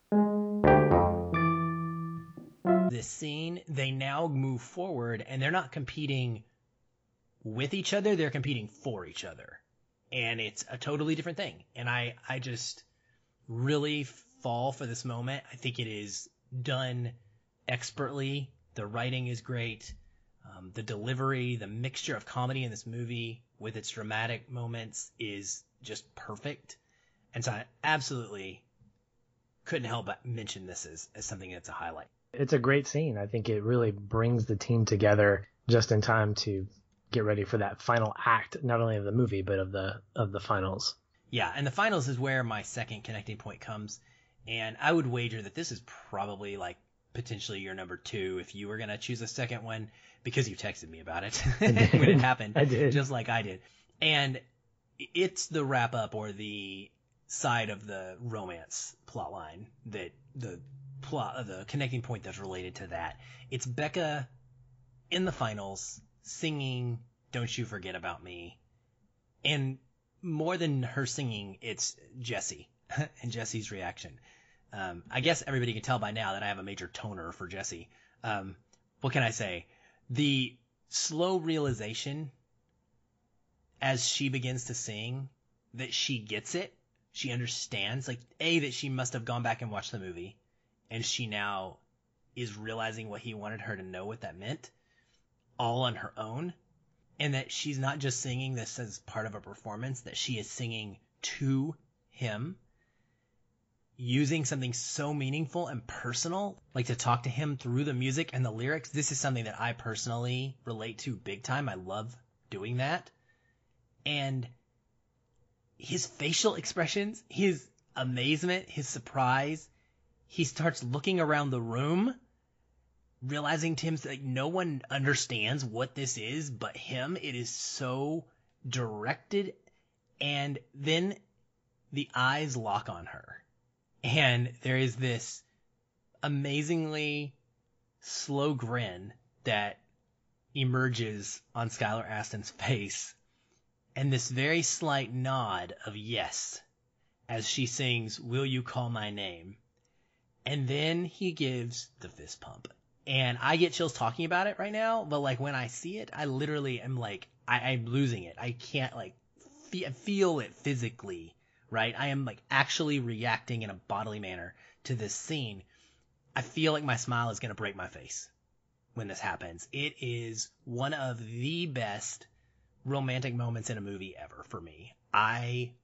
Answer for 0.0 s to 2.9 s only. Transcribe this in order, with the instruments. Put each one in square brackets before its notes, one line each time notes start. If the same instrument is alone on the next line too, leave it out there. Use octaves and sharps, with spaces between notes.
[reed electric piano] G#3
[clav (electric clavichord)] D2 G4
F2
[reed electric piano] E3 D6 A6
F#3 F4 E5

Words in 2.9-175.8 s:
this scene, they now move forward and they're not competing with each other, they're competing for each other. And it's a totally different thing. And I, I just really fall for this moment. I think it is done expertly. The writing is great. Um, the delivery, the mixture of comedy in this movie with its dramatic moments is just perfect. And so I absolutely couldn't help but mention this as, as something that's a highlight. It's a great scene. I think it really brings the team together just in time to get ready for that final act, not only of the movie, but of the, of the finals. Yeah. And the finals is where my second connecting point comes. And I would wager that this is probably like potentially your number two if you were going to choose a second one because you texted me about it when it happened. I did. Just like I did. And it's the wrap up or the side of the romance plot line that the plot, the connecting point that's related to that. It's Beca in the finals singing Don't You Forget About Me. And more than her singing, it's Jesse and Jesse's reaction. Um, I guess everybody can tell by now that I have a major toner for Jesse. Um, what can I say? The slow realization as she begins to sing that she gets it, she understands, like, A, that she must have gone back and watched the movie, and she now is realizing what he wanted her to know what that meant, all on her own, and that she's not just singing this as part of a performance, that she is singing to him, using something so meaningful and personal, like to talk to him through the music and the lyrics. This is something that I personally relate to big time. I love doing that. And his facial expressions, his amazement, his surprise, he starts looking around the room, realizing him that no one understands what this is but him. It is so directed. And then the eyes lock on her. And there is this amazingly slow grin that emerges on Skylar Astin's face and this very slight nod of yes as she sings, Will You Call My Name? And then he gives the fist pump. And I get chills talking about it right now, but like when I see it, I literally am like, I, am losing it. I can't like fe- feel it physically, right? I am like actually reacting in a bodily manner to this scene. I feel like my smile is to break my face when this happens. It is one of the best romantic moments in a movie ever for me. I